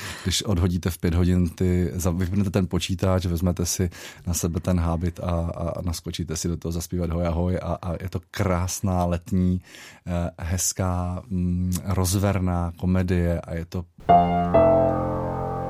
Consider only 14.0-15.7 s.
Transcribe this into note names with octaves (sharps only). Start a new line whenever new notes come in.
F2 F5
F1 E5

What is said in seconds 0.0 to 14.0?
když odhodíte v pět hodin ty, vypnete ten počítač, vezmete si na sebe ten hábit a, a naskočíte musíte si do toho zaspívat hoj ahoj a, a je to krásná letní, eh, hezká, mm, rozverná komedie a je to